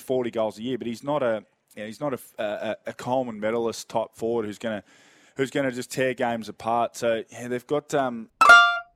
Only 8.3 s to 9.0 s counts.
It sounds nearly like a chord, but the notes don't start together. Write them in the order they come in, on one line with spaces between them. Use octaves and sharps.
E6 D6 F5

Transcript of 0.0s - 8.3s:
forty goals a year, but he's not a you know, he's not a, a, a Coleman medalist type forward who's going to who's going to just tear games apart. So yeah, they've got um,